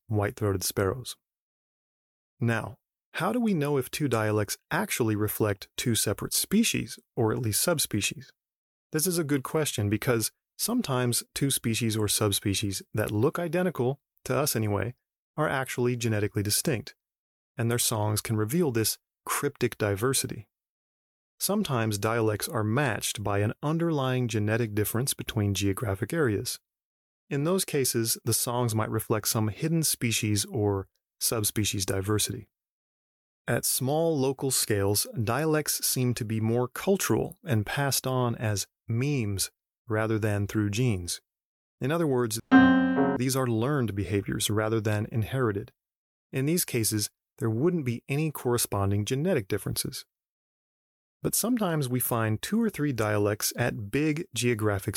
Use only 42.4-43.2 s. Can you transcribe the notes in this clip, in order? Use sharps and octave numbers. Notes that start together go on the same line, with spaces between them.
F#2 C4
C#3 F#3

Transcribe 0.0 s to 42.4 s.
white throated sparrows. Now, how do we know if two dialects actually reflect two separate species, or at least subspecies? This is a good question because sometimes two species or subspecies that look identical to us anyway, are actually genetically distinct, and their songs can reveal this cryptic diversity. Sometimes dialects are matched by an underlying genetic difference between geographic areas. In those cases, the songs might reflect some hidden species or subspecies diversity. At small local scales, dialects seem to be more cultural and passed on as memes rather than through genes. In other words,